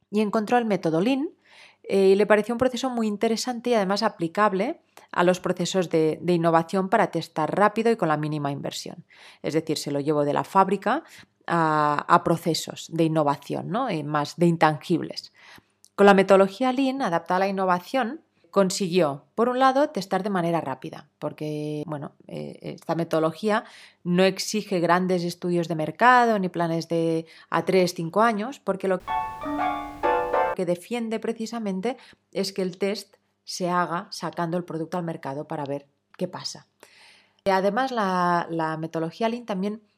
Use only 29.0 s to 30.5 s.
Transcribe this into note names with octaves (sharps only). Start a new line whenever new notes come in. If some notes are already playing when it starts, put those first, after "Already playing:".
F#5 A5 C#6
D4 D#5 D6
F5 F#5 G#5 C#6 D6
F4 B4 C#5 D5 G#5 A5
A#4 C5 D5 E5 F#5 A5